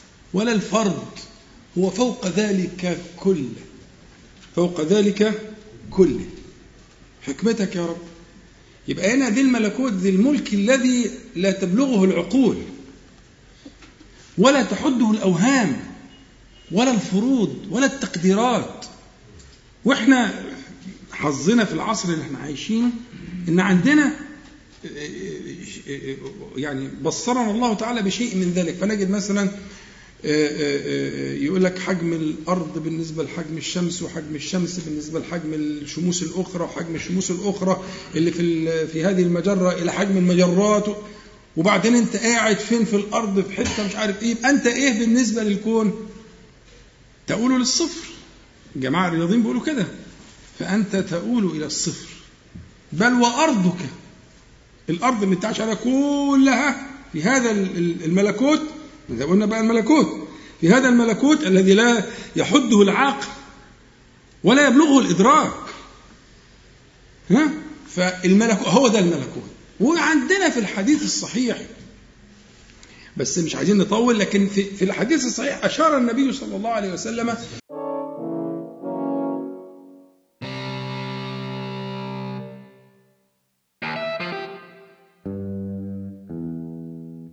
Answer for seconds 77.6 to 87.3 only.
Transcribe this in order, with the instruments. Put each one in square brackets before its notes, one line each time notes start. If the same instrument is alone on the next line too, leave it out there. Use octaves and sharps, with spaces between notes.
[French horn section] D#3 C#4 A4 C#5 D5
C#3 E3 A#3
E3 F#3 A#3 C#4
[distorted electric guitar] C3 G3
[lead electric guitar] D#2
E5
F3
G4
[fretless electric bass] G2
E2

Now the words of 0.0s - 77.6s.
ولا الفرض هو فوق ذلك كله فوق ذلك كله. حكمتك يا رب. يبقى هنا ذي الملكوت ذي الملك الذي لا تبلغه العقول ولا تحده الأوهام ولا الفروض ولا التقديرات. وإحنا حظنا في العصر اللي إحنا عايشينه إن عندنا يعني بصرنا الله تعالى بشيء من ذلك. فنجد مثلا يقول لك حجم الأرض بالنسبة لحجم الشمس وحجم الشمس بالنسبة لحجم الشموس الأخرى وحجم الشموس الأخرى اللي في في هذه المجرة إلى حجم المجرات. وبعدين أنت قاعد فين في الأرض في حتة مش عارف إيه؟ أنت إيه بالنسبة للكون؟ تقول للصفر. الجماعه الرياضيين بيقولوا كده. فأنت تؤول إلى الصفر. بل وأرضك. الأرض اللي انت عليها كلها في هذا الملكوت. إذا قلنا بقى الملكوت في هذا الملكوت الذي لا يحده العقل ولا يبلغه الإدراك. ها؟ فالملكوت هو ده الملكوت. وعندنا في الحديث الصحيح بس مش عايزين نطول لكن في, في الحديث الصحيح أشار النبي صلى الله عليه وسلم